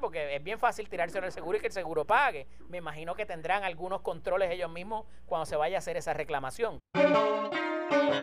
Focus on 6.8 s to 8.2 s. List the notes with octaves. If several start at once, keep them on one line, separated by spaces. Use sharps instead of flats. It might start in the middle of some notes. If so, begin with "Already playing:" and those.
F3 C#4 D4
G#3
D#4 F4
G#3 C#4 D4
G#2 C#3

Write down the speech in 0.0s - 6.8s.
Porque es bien fácil tirarse en el seguro y que el seguro pague. Me imagino que tendrán algunos controles ellos mismos cuando se vaya a hacer esa reclamación.